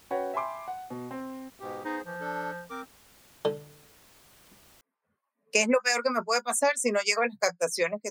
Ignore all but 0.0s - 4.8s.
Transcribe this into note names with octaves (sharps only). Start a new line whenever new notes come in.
C#4 F#4 B4 C#5 F#5 G5
E5 G5 G#5 B5 C6 D6
F#5
B2
C4
G#2 B2 G4
B3 D#4 G#4 C5
E3 F3
D4 A4
C4 A#4 D6
D3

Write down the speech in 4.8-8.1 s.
¿Qué es lo peor que me puede pasar si no llego a las captaciones que